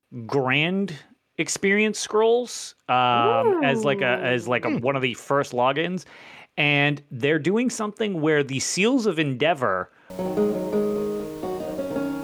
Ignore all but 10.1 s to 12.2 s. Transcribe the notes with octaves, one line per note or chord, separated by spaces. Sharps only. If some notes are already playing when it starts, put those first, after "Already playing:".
Already playing: F#2
F#3
D#3
G#3
F#2
F#3
D#3 G#3
D#3
D#3
F#2 F#4
D#4
F#2
C#4
D#3
C#4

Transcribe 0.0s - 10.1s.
grand experience scrolls um, as like a as like a, one of the first logins, and they're doing something where the seals of endeavor